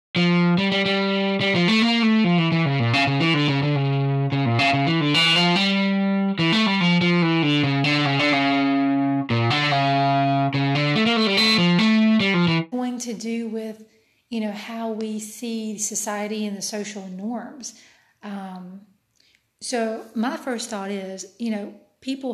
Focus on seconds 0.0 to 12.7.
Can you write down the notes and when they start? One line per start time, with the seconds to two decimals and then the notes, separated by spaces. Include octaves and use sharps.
0.16 F3
0.58 G3
0.72 G3
0.86 G3
1.41 G3
1.55 F3
1.68 A3
1.82 A#3
2.03 A3
2.24 F3
2.38 E3
2.52 E3
2.65 C#3
2.79 A#2
2.93 C#3
3.07 C#3
3.20 E3
3.34 D3
3.48 C#3
3.63 D3
3.76 C#3
4.32 C#3
4.45 A#2
4.59 C#3
4.73 C#3
4.87 E3
5.01 D3
5.14 E3
5.36 F3
5.56 G3
6.39 E3
6.52 A3
6.66 G3
6.81 F3
7.01 F3
7.22 E3
7.43 D3
7.63 C#3
7.84 D3
8.05 C#3
8.19 D3
8.32 C#3
9.30 A#2
9.50 D3
9.71 C#3
10.54 C#3
10.75 D3
10.96 A3
11.06 A#3
11.16 A3
11.27 G3
11.37 A3
11.58 F3
11.79 A3
12.20 G3
12.34 F3
12.48 E3